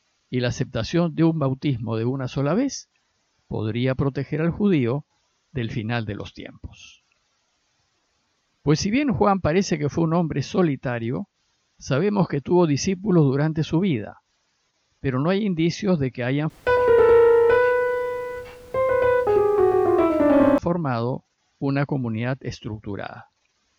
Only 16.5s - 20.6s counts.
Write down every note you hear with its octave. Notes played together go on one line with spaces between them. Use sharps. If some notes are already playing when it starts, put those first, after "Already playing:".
B4
B4
A#4
A4
A#4
B4
C5
B4
B4
G#4
G4
F#4
G4
F4
E4
D#4
D4
C#4
C4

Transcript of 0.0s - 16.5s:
y la aceptación de un bautismo de una sola vez podría proteger al judío del final de los tiempos. Pues si bien Juan parece que fue un hombre solitario, sabemos que tuvo discípulos durante su vida, pero no hay indicios de que hayan